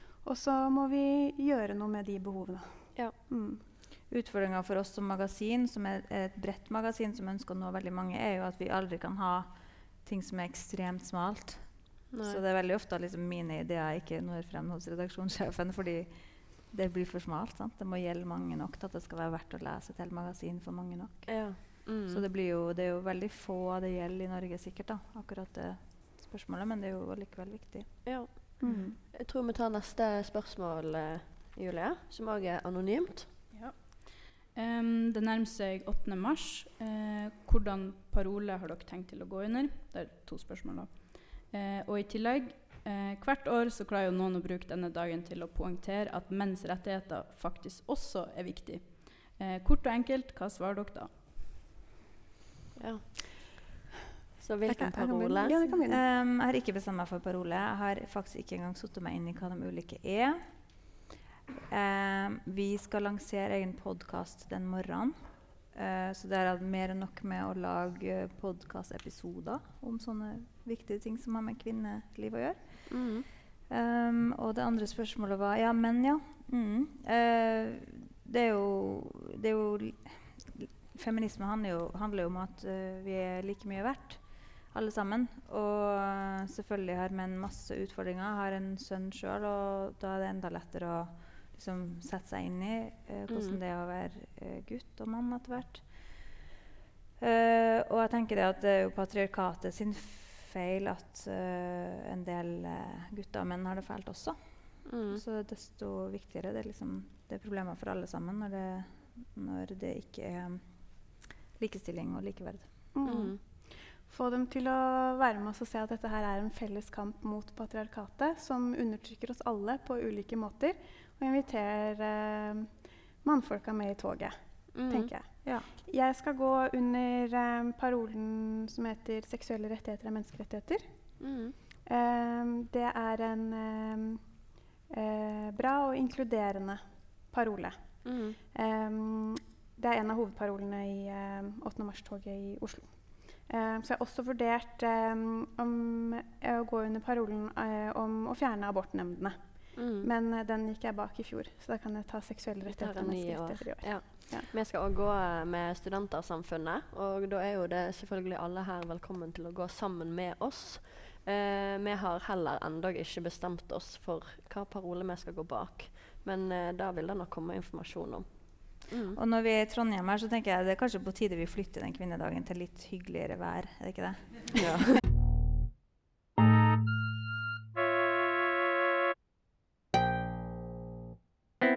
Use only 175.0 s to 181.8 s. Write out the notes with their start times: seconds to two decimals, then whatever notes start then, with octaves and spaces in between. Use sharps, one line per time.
175.04 D#1 A#1
176.38 A2 A3 D#4 A4 A#5
176.87 F6
177.76 F4 C#5 E5
179.94 A#1 G5
181.61 B3 C4 E4